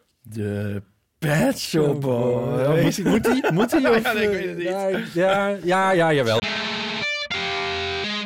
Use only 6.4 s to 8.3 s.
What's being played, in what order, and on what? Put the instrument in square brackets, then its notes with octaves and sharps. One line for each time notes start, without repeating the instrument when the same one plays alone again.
[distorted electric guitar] G#3 A3
D5
G4 F5
G#3